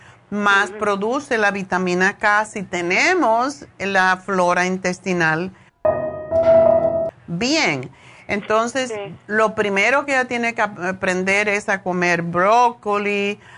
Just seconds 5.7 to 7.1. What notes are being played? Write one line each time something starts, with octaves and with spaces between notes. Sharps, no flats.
D#5
E5
E5
E5
D#5
E5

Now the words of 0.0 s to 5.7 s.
más produce la vitamina K si tenemos la flora intestinal